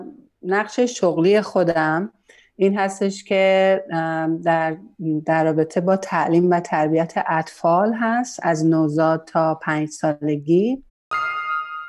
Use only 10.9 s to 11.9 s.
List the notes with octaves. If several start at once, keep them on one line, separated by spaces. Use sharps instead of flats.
D#6 F6 C7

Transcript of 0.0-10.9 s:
نقش شغلی خودم این هستش که در, در رابطه با تعلیم و تربیت اطفال هست از نوزاد تا پنج سالگی.